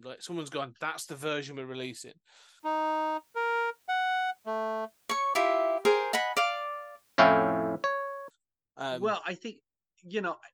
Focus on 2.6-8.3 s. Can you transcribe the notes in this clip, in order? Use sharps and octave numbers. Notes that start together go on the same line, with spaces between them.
D#4
A#4
F#5
A3
C#5 C#6
E4 F4 G4 E5
G#4 A#4 C5 G5
D#5 F#5 G#5 B5
D5 F5 D6
F2 A2 C#4 E4 F5 G5
C#5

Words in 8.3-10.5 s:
Um, well, I think you know